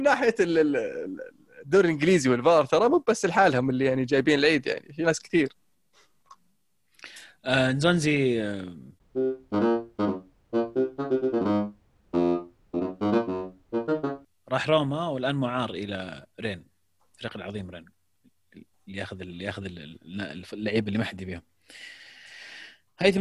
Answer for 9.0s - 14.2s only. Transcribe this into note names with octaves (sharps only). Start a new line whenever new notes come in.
C3
G#2
A#2
G#2
F#2
A#2
C3
C#3
C3
C3
A#2
F#2
G#2
F2
F2
F#2
G#2
A#2
F#2
A#2
D#3
C#3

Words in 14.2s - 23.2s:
راح روما والآن معار إلى رين الفريق العظيم رين اللي ياخذ اللي ياخذ ال- ال- اللعيبه اللي ما حد يبيهم. هيثم